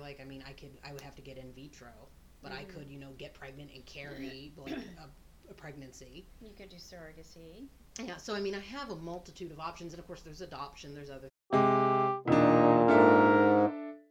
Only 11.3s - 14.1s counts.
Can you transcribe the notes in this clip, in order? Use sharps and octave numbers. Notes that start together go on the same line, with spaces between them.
C3 G#3 G4
E1 A#2 D4 D#4
G#2 D4 A4 A#4 E5